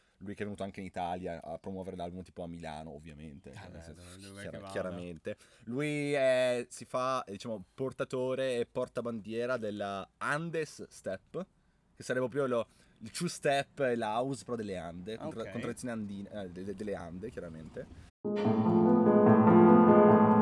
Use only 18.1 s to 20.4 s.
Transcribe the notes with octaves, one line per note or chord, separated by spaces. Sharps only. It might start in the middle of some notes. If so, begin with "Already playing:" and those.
G#3
A2
F3
B3
G#3
A2
F3
B3
G#3
A2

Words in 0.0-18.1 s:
Lui che è venuto anche in Italia a promuovere l'album tipo a Milano, ovviamente. cioè, beh, nel senso, che vada? chiaramente. Lui è- si fa, diciamo, portatore e portabandiera della Andes Step, che sarebbe proprio lo- il true step e la house però delle Ande, contra- Ok. contrazioni andine, eh, de- delle Ande, chiaramente.